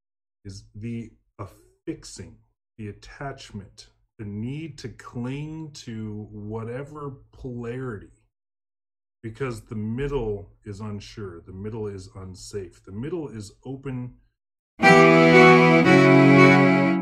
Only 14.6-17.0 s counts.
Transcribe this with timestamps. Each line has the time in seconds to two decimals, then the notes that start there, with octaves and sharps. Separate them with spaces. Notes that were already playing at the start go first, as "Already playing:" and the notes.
14.82 E3 B3 E4 G4
15.34 F#4
15.85 C#3 F#3 C#4 E4 F#4
16.36 F#4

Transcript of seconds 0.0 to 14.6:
is the affixing the attachment the need to cling to whatever polarity because the middle is unsure the middle is unsafe the middle is open